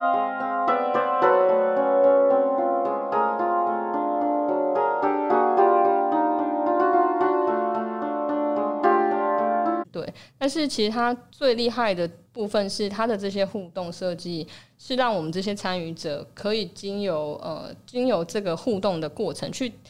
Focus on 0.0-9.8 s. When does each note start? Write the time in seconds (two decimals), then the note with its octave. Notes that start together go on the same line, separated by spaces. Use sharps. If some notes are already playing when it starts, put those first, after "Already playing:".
Already playing: C4 D#5 F5
0.14 G#3
0.40 C4
0.68 B3 D5 E5
0.94 B3 C5 D5
1.22 F#3 A4 B4
1.49 A3
1.76 C#4
2.04 C#4
2.30 C4
2.58 F4
2.85 G#3
3.12 A3 G#4 A#4
3.39 F4
3.67 A3
3.94 D4
4.21 D4
4.48 F#3
4.75 D4 G#4 A#4
5.02 D4 G4 A4
5.30 A#3 F#4 G#4
5.57 G3 F4 G4
5.85 G3
6.12 D#4
6.39 D4
6.66 F4
6.80 F#4
6.93 F4
7.21 D4 F#4
7.47 A3
7.75 A3
8.02 D4
8.29 D4
8.56 G#3
8.83 A3 F4 G4
9.11 D4
9.38 A3
9.66 E4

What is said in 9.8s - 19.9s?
对，但是其实他最厉害的部分是他的这些互动设计，是让我们这些参与者可以经由呃经由这个互动的过程去